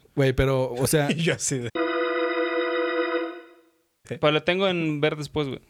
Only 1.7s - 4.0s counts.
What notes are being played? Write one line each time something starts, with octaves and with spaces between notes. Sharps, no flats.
E4 F4 B4 D#6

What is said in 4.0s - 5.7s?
Pero lo tengo en ver después, güey.